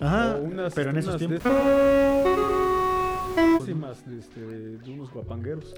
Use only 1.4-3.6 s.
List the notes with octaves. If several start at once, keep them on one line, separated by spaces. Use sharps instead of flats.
B3
C#4
F#4
G#4
F#4
E4